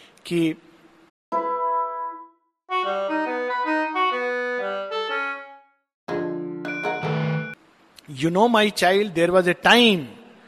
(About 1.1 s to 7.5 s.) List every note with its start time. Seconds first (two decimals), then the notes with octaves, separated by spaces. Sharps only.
1.32 E4 B4
2.71 F#4
2.85 G3
3.09 D#4
3.26 B3
3.50 B4
3.65 D#4
3.95 F#4
4.12 B3
4.61 G3
4.91 A4
5.10 C#4
6.08 D3 F3 G3 G#3
6.65 D4 F#6 D7
6.83 G#3 A#4 F#5
7.03 D#3 G3 A3 A4 B4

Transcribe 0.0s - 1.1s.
कि